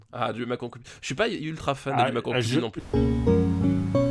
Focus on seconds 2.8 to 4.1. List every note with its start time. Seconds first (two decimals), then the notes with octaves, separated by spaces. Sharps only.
2.94 C#2 B2 A#3 C#4 G#4
3.27 F#2 F3 G#3 C#4 A#4
3.61 G#2 D#3 F#3 C#4
3.94 B2 C#4 C#5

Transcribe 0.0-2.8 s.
Ah, Dieu ma concubine. Je suis pas ultra fan Ah, de ma concubine je- non plus.